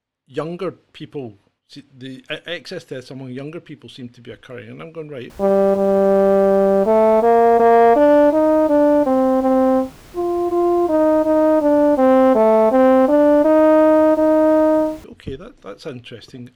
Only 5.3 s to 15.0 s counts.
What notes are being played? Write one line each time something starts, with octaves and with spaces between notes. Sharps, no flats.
G3
G3
A3
A#3
A#3
D4
D#4
D4
C4
C4
F4
F4
D#4
D#4
D4
C4
A3
C4
D4
D#4
D#4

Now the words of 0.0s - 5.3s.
younger people. The excess deaths among younger people seem to be occurring, and I'm going right.